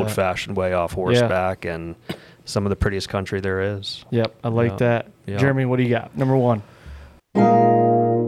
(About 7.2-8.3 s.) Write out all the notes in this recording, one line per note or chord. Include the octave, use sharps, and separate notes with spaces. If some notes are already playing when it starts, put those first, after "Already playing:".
A#2 G#3 D#4 F5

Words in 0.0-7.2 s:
old fashioned way off horseback and some of the prettiest country there is. Yep, I like Yeah. that. Yeah. Jeremy, what do you got? Number one.